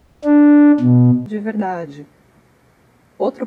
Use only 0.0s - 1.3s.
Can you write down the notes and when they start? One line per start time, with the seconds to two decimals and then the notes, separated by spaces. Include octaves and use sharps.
0.24 D4
0.80 B2